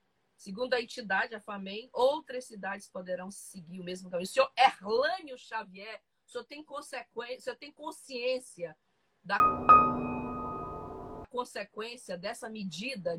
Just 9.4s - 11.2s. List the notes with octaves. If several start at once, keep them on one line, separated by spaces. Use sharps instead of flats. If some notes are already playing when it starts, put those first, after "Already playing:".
Already playing: D#6
D#6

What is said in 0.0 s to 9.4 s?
Segundo a entidade, a FAMEM, outras cidades poderão seguir o mesmo caminho. O senhor Erlânio Xavier, o senhor tem, consequência, o senhor tem consciência da